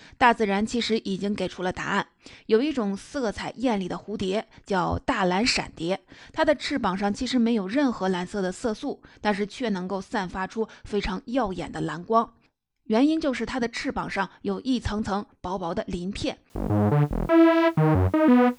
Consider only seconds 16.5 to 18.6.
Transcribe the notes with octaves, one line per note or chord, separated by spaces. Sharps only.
G1
G#2
D3
E1
E4
D#3
F#2
D#4
B3